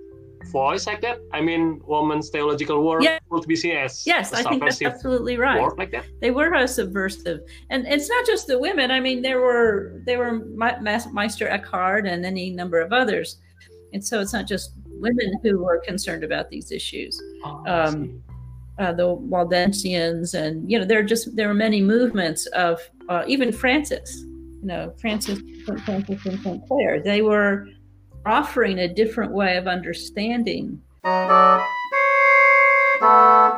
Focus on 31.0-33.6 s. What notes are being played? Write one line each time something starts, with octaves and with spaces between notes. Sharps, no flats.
F#3 D#5 A#5
F#3 A4 D5 D#5
B5
C5 C#5
A3 B3 A4